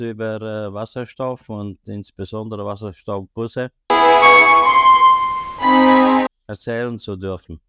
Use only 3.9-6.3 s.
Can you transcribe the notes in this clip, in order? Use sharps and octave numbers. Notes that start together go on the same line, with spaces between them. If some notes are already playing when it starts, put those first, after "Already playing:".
Already playing: B3 E4 G#4
C#6
C6
C4 D#4 G#4 B5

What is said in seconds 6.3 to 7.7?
erzählen zu dürfen.